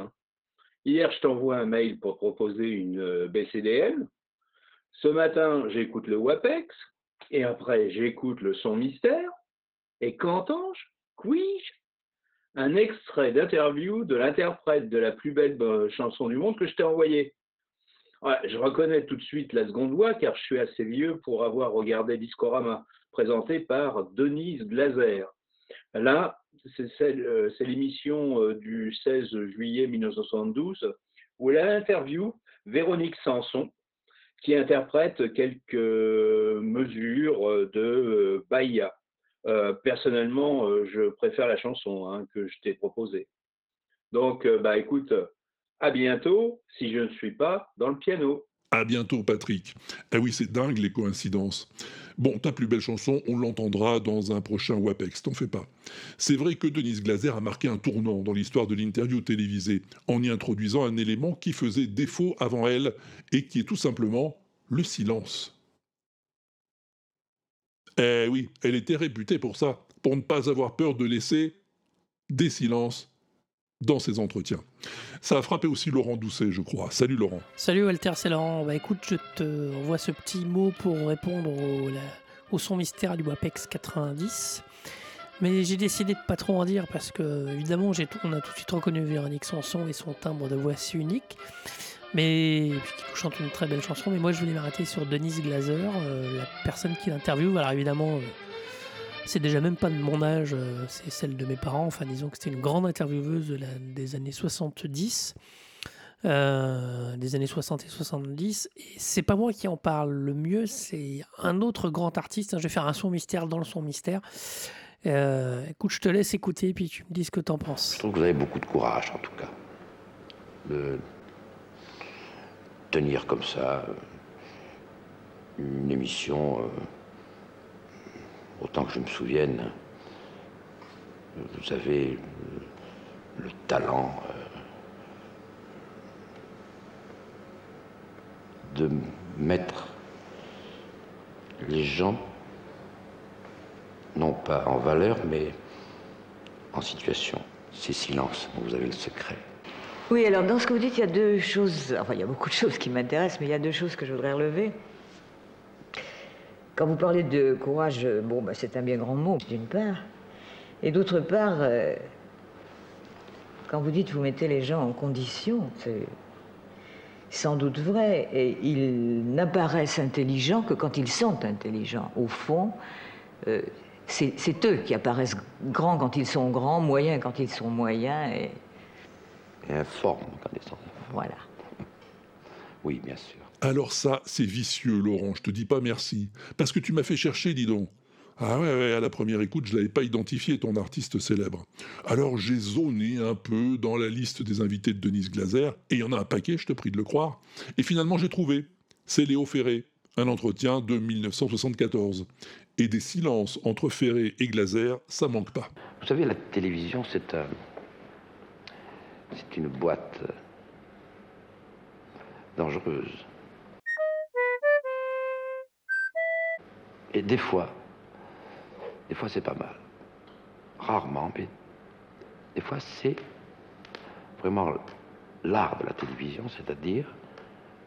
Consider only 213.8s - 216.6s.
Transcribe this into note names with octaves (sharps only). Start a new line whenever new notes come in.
A#6
D#5
B4
D5
C5
G6
E5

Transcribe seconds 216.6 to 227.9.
Et des fois, des fois c'est pas mal. Rarement, mais des fois c'est vraiment l'art de la télévision, c'est-à-dire